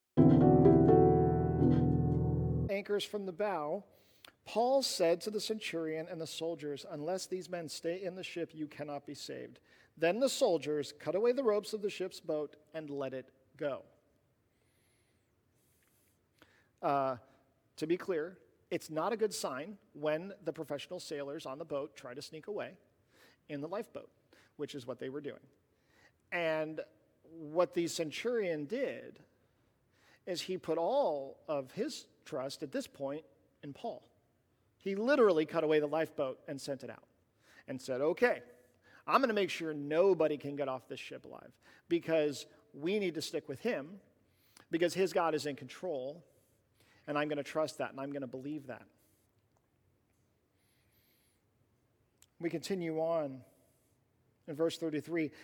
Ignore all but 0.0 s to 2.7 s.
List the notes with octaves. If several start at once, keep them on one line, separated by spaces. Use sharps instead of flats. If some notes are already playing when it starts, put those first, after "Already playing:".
E1 E2 D3 C4 E4
D4 F#4
E4 G4
F#4 A4
E1 E2 D3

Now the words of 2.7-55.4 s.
anchors from the bow, Paul said to the centurion and the soldiers, Unless these men stay in the ship, you cannot be saved. Then the soldiers cut away the ropes of the ship's boat and let it go. Uh, to be clear, it's not a good sign when the professional sailors on the boat try to sneak away in the lifeboat, which is what they were doing. And what the centurion did is he put all of his trust at this point in Paul. He literally cut away the lifeboat and sent it out and said, Okay, I'm going to make sure nobody can get off this ship alive because we need to stick with him because his God is in control and I'm going to trust that and I'm going to believe that. We continue on in verse 33.